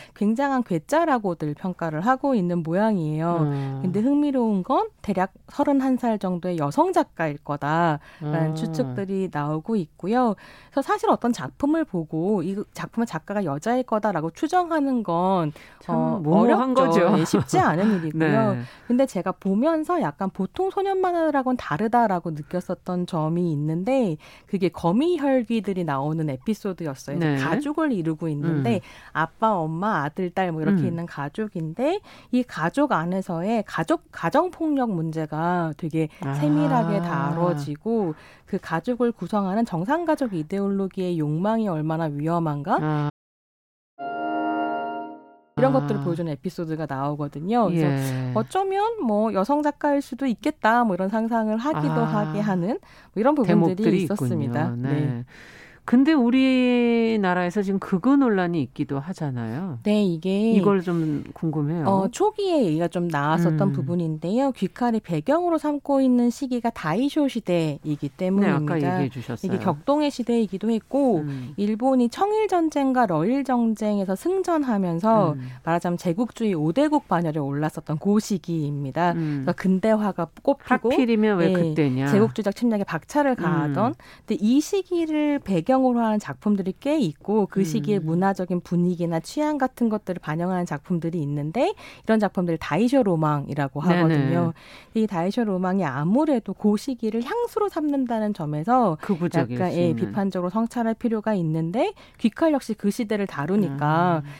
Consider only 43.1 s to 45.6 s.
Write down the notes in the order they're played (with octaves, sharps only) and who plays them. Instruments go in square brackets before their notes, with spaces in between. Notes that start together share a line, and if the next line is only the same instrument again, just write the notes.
[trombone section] D#2 C#3 D#4 [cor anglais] F5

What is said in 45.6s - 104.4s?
이런 것들을 보여주는 에피소드가 나오거든요. 그래서 예. 어쩌면 뭐 여성 작가일 수도 있겠다 뭐 이런 상상을 하기도 아. 하게 하는 뭐 이런 부분들이 있었습니다. 네. 네. 근데 우리나라에서 지금 그거 논란이 있기도 하잖아요. 네, 이게 이걸 좀 궁금해요. 어, 초기에 얘기가 좀 나왔었던 음. 부분인데요. 귀칼이 배경으로 삼고 있는 시기가 다이쇼 시대이기 때문입니다. 네, 아까 얘기해 주셨어요. 이게 격동의 시대이기도 했고 음. 일본이 청일 전쟁과 러일 전쟁에서 승전하면서 음. 말하자면 제국주의 5대국 반열에 올랐었던 고 시기입니다. 음. 그래서 근대화가 꼽히고 하필이면 왜 네, 그때냐? 제국주의적 침략에 박차를 가하던. 음. 근데 이 시기를 배경 배경으로 하는 작품들이 꽤 있고 그 음. 시기의 음. 문화적인 분위기나 취향 같은 것들을 반영하는 작품들이 있는데 이런 작품들을 다이쇼 로망이라고 하거든요. 네네. 이 다이쇼 로망이 아무래도 그 시기를 향수로 삼는다는 점에서 약간 예, 비판적으로 성찰할 필요가 있는데 귀칼 역시 그 시대를 다루니까 음.